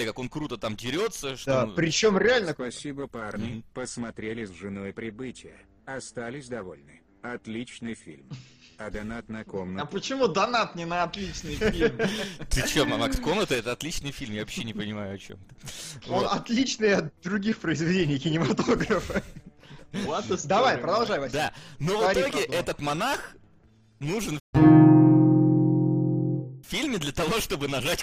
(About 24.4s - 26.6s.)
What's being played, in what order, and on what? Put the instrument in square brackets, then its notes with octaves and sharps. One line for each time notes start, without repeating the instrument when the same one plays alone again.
[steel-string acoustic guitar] C3 D#3 F3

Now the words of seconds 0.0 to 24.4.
как он круто там дерется, что Да, он- причем реально Спасибо, парни. Мгм. Посмотрели с женой прибытие. Остались довольны. Отличный фильм. А донат на А комнату. почему донат не на отличный фильм? Ты чё, Макс, комната это отличный фильм, я вообще не понимаю о чем. он отличный от других произведений кинематографа. Давай, продолжай, Вася. Да, но в итоге этот монах нужен